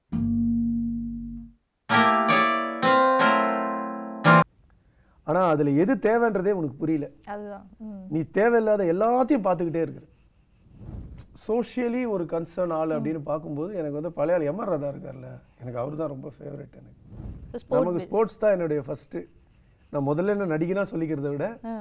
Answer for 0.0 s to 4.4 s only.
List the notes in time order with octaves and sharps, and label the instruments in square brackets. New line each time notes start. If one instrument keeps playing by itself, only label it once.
[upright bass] G1 A#3
[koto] A3 A#3 E4 G4 A4 A#4
E4 G#4 C#5 D5
C4 B4 F5
F#3 A3 E4 F4 A#4 C5
E3 G3 A#3 C4 F4